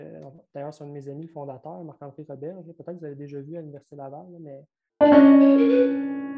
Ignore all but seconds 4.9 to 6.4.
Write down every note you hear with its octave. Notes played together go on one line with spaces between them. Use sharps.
D4 D5
C#4 D#5
C#5
A#4
B4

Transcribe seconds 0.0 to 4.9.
Euh, d'ailleurs, c'est un de mes amis, le fondateur, Marc-André Robert. Peut-être que vous avez déjà vu à l'Université Laval, mais